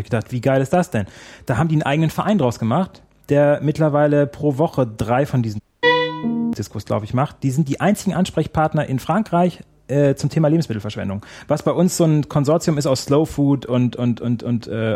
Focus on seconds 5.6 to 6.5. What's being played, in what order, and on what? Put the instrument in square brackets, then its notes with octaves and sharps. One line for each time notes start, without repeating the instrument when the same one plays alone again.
[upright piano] D#3 [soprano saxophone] B4
[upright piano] A#3